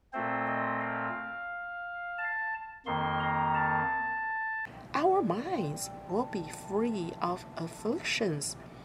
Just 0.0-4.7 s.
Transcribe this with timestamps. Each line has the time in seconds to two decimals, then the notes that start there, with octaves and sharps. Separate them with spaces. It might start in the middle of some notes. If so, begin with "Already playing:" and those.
0.13 A#2 A3 C4 C5
0.47 D#5
0.81 F5
2.18 A5
2.86 F2 D#3 A#3 C6
3.20 A#5
3.54 A5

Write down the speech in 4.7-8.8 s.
our minds will be free of afflictions,